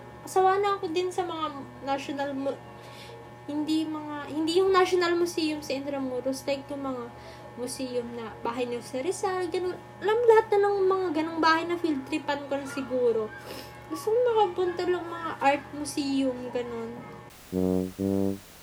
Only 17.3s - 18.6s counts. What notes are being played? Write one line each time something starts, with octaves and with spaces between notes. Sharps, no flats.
F#2
G2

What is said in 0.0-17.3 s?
sawa na ako din sa mga national mu- hindi mga, hindi yung National Museum sa Intramuros, like yung mga museum na bahay ni Jose Rizal, ganun. Alam lahat na ng mga ganong bahay na field tripan ko na siguro. Gusto mo makapunta lang mga art museum, ganun.